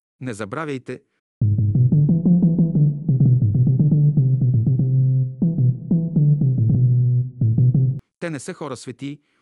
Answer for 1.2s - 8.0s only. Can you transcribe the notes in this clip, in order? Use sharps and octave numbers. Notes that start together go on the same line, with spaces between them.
G#2
G#2
B2
D3
E3
F3
E3
E3
D3
C3
C3
B2
G#2
B2
C3
D3
D3
C3
B2
A2
C3
C3
E3
B2
E3
D3
C3
A2
C3
B2
A2
B2
C3